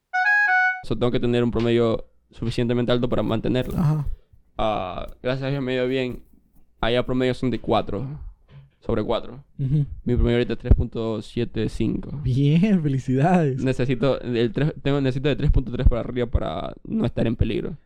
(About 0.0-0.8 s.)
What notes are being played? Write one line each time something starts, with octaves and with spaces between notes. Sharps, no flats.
F#5
G#5
F#5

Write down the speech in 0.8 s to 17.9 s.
O sea, tengo que tener un promedio suficientemente alto para mantenerla. Ajá. Ah, gracias a Dios me dio bien. Allá promedios son de 4. Sobre 4. Ujú. Mi promedio ahorita es 3.75. Bien, felicidades. Necesito, el tres- tengo, necesito de 3.3 para arriba para no estar en peligro.